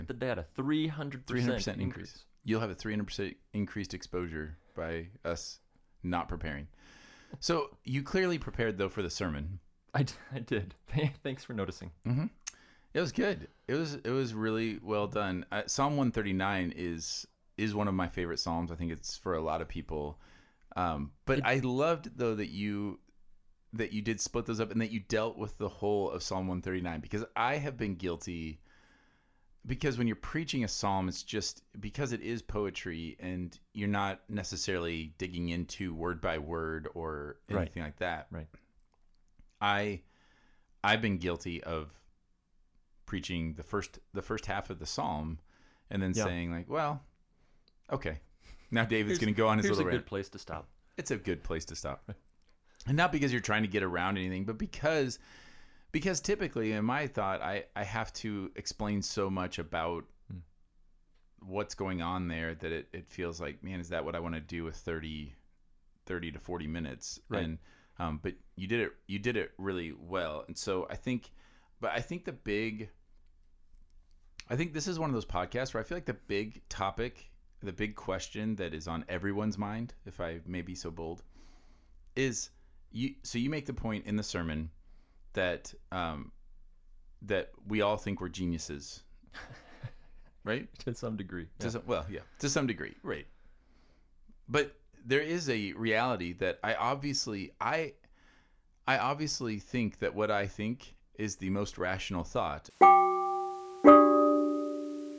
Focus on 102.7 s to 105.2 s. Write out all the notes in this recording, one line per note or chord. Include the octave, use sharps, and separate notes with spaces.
F#4 G5 D6
D4 F#4 G4 D5 D#6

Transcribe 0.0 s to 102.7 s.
at the data. Three hundred Three hundred percent percent increase. You'll have a three hundred percent increased exposure by us not preparing. So you clearly prepared though for the sermon. I, d- I did. Thanks for noticing. Mm-hmm. It was good. It was it was really well done. Uh, Psalm one thirty nine is is one of my favorite psalms. I think it's for a lot of people. Um, but I loved though that you that you did split those up and that you dealt with the whole of Psalm one thirty nine because I have been guilty. Because when you're preaching a psalm, it's just because it is poetry and you're not necessarily digging into word by word or Right. anything like that. Right. I I've been guilty of preaching the first the first half of the psalm and then Yeah. saying like, well, okay. Now David's going to go on his Here's little a good rant. place to stop. It's a good place to stop. And not because you're trying to get around anything, but because because typically in my thought I I have to explain so much about Hmm. what's going on there that it, it feels like, man, is that what I want to do with 30 30 to 40 minutes Right. and um, but you did it you did it really well and so i think but i think the big i think this is one of those podcasts where i feel like the big topic the big question that is on everyone's mind if i may be so bold is you so you make the point in the sermon that um that we all think we're geniuses right To some degree. to some, well, yeah, to some degree, right. But there is a reality that I obviously I I obviously think that what I think is the most rational thought.